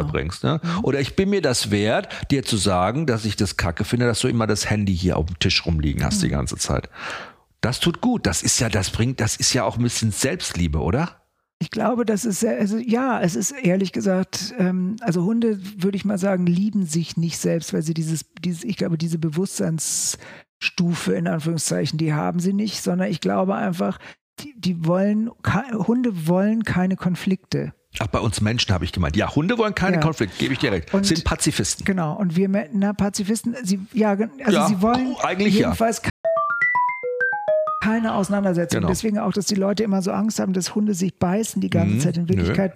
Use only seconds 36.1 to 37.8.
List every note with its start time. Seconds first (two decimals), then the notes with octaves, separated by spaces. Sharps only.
36.25 E5
36.37 D6
36.50 F6
36.62 B6
36.75 B5
36.89 C7
37.03 B4
37.21 G6
37.33 G#5
37.48 D#5
37.67 D#6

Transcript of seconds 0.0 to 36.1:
verbringst. Ne? Mhm. Oder ich bin mir das wert, dir zu sagen, dass ich das kacke finde, dass du immer das Handy hier auf dem Tisch rumliegen hast mhm. die ganze Zeit. Das tut gut. Das ist ja, das bringt, das ist ja auch ein bisschen Selbstliebe, oder? Ich glaube, das ist sehr, also ja, es ist ehrlich gesagt, ähm, also Hunde, würde ich mal sagen, lieben sich nicht selbst, weil sie dieses, dieses, ich glaube, diese Bewusstseinsstufe in Anführungszeichen, die haben sie nicht, sondern ich glaube einfach, die, die wollen, Hunde wollen keine Konflikte. Ach, bei uns Menschen habe ich gemeint. Ja, Hunde wollen keinen ja. Konflikt, gebe ich dir recht. Und sind Pazifisten. Genau. Und wir, na, Pazifisten, sie, ja, also ja, sie wollen eigentlich jedenfalls ja.